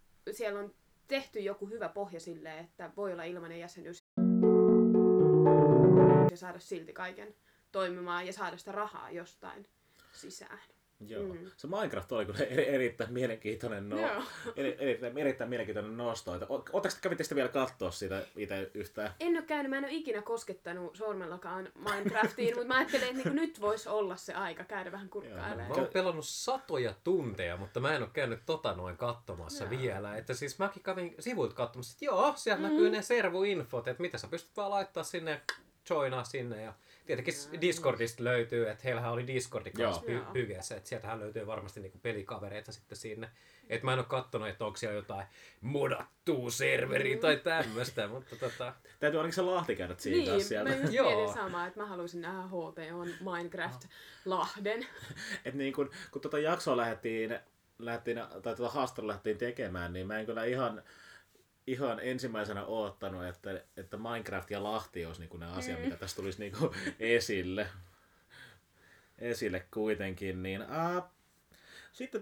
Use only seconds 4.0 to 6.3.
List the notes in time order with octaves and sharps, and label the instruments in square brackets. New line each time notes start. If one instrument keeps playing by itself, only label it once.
[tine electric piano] F#3 [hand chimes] A#3
[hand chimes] F#4 A4
A#3
F#4 A4
[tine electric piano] D#3 [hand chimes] F#4
[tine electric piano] D#3
[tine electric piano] D#3 [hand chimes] A4 D5 A5
[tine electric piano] D3
[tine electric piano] C3 [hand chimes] F#4
[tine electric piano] F#3
[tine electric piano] F#3 [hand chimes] A4 D5 A5
[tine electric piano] F#3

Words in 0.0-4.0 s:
siellä on tehty joku hyvä pohja sille, että voi olla ilmainen jäsenyys